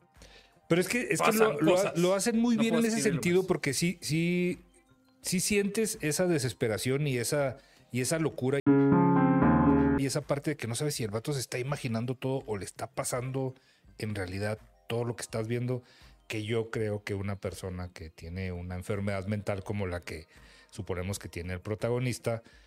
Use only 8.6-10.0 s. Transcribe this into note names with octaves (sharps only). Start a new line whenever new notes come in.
C#3
F3
C4
D#2
C#3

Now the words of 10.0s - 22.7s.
y esa parte de que no sabes si el vato se está imaginando todo o le está pasando en realidad todo lo que estás viendo. Que yo creo que una persona que tiene una enfermedad mental como la que suponemos que tiene el protagonista,